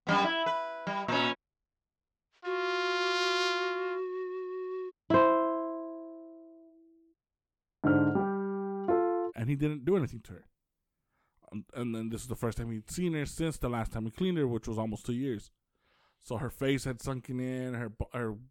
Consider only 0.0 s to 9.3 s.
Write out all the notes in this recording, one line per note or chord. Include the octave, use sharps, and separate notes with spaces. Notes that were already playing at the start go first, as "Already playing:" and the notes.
F#2 G3 B3
E4
B4
G3
A#2 C#4
F4 F#4
E4 C5
G#2 D3 D4 C5 F6
G3 G4
F4 A4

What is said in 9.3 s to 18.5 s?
and he didn't do anything to her and, then this is the first time he'd seen her since the last time he cleaned her which was almost two years. So her face had sunken in her her